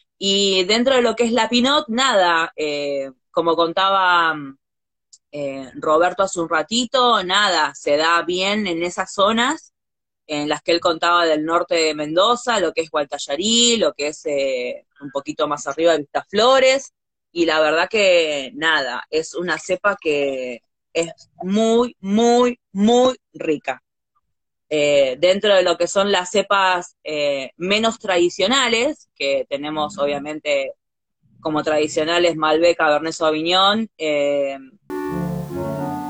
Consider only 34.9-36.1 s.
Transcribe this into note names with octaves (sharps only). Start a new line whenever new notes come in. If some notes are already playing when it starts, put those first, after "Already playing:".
Already playing: D4 F#4
D2 D3 F3
F#2 D3 F#3 C#4 F4
A3 C#4
B3 D4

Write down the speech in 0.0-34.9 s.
Y dentro de lo que es la Pinot, nada, eh, como contaba eh, Roberto hace un ratito, nada, se da bien en esas zonas en las que él contaba del norte de Mendoza, lo que es Gualtallarí, lo que es eh, un poquito más arriba de Flores y la verdad que nada, es una cepa que es muy, muy, muy rica. Eh, dentro de lo que son las cepas eh, menos tradicionales, que tenemos obviamente como tradicionales Malbec, Cabernet Sauvignon, eh,